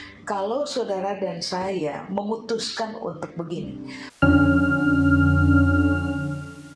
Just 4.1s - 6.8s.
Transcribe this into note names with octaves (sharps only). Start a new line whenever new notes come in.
F2 D3 C#4 F6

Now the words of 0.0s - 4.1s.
kalau saudara dan saya memutuskan untuk begini,